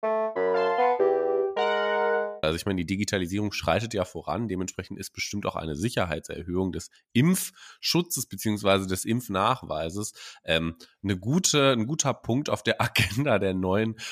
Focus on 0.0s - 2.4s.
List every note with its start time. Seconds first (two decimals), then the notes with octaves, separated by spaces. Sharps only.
0.03 A3
0.36 F#2 B5
0.54 F5 A5 C6
0.78 B3
0.99 E2 G4
1.56 G#3 A#4 F#5